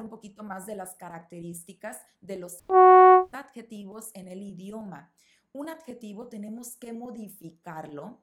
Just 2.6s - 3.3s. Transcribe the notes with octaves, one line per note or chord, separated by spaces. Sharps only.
F#4